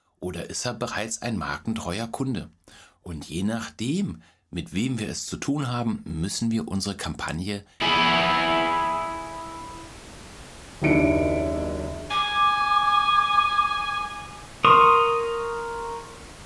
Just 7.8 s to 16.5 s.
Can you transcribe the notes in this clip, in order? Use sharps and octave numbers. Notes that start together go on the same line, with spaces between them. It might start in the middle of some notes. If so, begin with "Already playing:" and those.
E4 G#4
F#1 D#2 D4 E4 C#7 D7
G#5 D6
A#4 C6 C#6 D#6